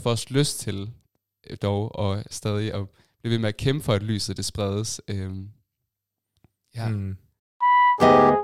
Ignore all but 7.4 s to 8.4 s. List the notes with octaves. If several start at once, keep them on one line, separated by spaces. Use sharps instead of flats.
B5
D2 G#2 B3 G4 G#4 D#5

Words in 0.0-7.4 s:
får også lyst til øh, dog, og stadig at blive ved med at kæmpe for, at lyset det spredes øhm, ja, mm.